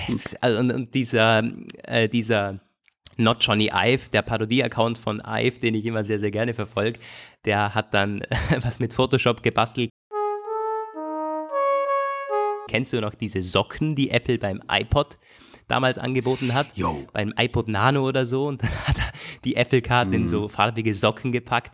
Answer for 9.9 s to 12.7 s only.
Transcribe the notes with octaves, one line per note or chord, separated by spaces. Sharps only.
G#4
A4
D#4
C#5
C#5
G#4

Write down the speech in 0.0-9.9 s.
äh, und, und dieser, äh, dieser Not Johnny Ive, der Parodie-Account von Ive, den ich immer sehr, sehr gerne verfolge, der hat dann was mit Photoshop gebastelt.